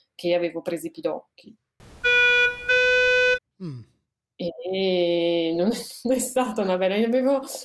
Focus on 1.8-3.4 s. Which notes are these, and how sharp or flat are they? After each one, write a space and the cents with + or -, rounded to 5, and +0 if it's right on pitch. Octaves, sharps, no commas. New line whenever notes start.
B4 -20
B4 +25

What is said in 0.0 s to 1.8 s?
che avevo preso i pidocchi.